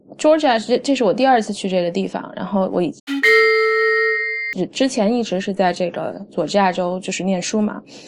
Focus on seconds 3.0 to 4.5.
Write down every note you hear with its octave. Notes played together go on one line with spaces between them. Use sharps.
C#4
A4 A#6 C7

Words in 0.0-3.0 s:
Georgia 这这是我第二次去这个地方，然后我